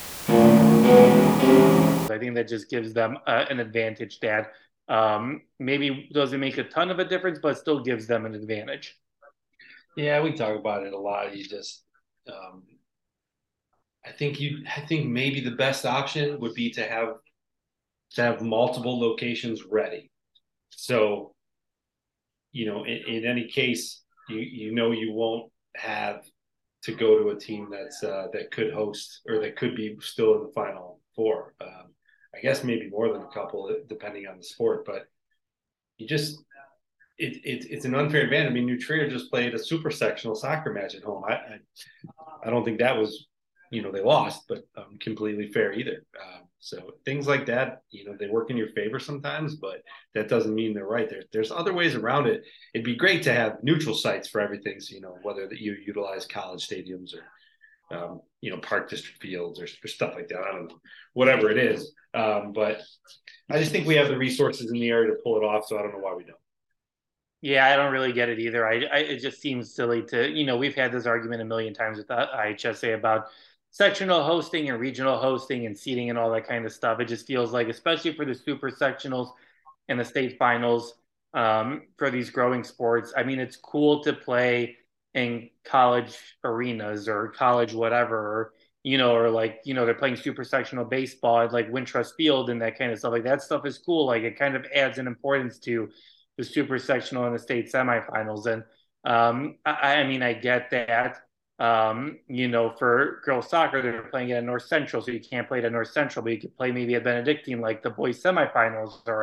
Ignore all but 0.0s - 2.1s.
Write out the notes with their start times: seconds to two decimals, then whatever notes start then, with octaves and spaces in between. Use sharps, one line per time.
0.28 A#2 D#3 F#3 A3 C#4
0.83 B2 E3 G#3 C#4
1.39 C3 E3 G#3 C#4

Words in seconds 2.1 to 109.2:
I think that just gives them uh, an advantage that um, maybe doesn't make a ton of a difference, but still gives them an advantage. Yeah, we talk about it a lot. You just um, I think you. I think maybe the best option would be to have to have multiple locations ready. So, you know, in, in any case, you you know you won't have to go to a team that's uh, that could host or that could be still in the final four. Um, I guess maybe more than a couple, depending on the sport. But you just it, it, it's an unfair advantage. I mean, New Trier just played a super sectional soccer match at home. I, I, I don't think that was, you know, they lost, but um, completely fair either. Um, so things like that, you know, they work in your favor sometimes, but that doesn't mean they're right. There, there's other ways around it. It'd be great to have neutral sites for everything. So, you know, whether that you utilize college stadiums or, um, you know, park district fields or, or, stuff like that. I don't know, whatever it is. Um, but I just think we have the resources in the area to pull it off. So I don't know why we don't. Yeah, I don't really get it either. I, I, it just seems silly to you know we've had this argument a million times with IHSA about sectional hosting and regional hosting and seating and all that kind of stuff. It just feels like, especially for the super sectionals and the state finals um, for these growing sports. I mean, it's cool to play in college arenas or college whatever, or, you know, or like you know they're playing super sectional baseball at like Wintrust Field and that kind of stuff. Like that stuff is cool. Like it kind of adds an importance to the super sectional and the state semifinals. And um, I, I, mean, I get that. Um, you know, for girls soccer, they're playing at North Central, so you can't play at North Central, but you could play maybe at Benedictine, like the boys semifinals are